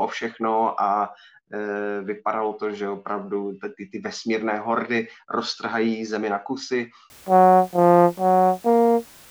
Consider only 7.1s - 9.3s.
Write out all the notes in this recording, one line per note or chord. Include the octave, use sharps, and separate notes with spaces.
F#3
F3
F#3
A#3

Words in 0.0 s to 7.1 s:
o všechno a eh, vypadalo to, že opravdu ty, ty vesmírné hordy roztrhají zemi na kusy.